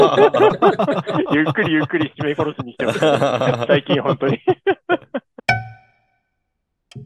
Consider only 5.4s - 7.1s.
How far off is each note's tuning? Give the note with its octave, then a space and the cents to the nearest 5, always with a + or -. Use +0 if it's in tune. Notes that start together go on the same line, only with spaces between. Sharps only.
F#5 +35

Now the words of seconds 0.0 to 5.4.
ゆっくりゆっくり締め殺しにしてます。最近本当に。